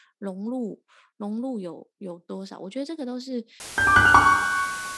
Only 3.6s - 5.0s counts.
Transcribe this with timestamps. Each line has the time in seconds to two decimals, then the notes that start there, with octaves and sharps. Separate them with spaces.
3.78 G6
3.87 D6
3.96 F#6
4.05 F6
4.14 C#6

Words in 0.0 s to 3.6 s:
融入融入有有多少？我觉得这个都是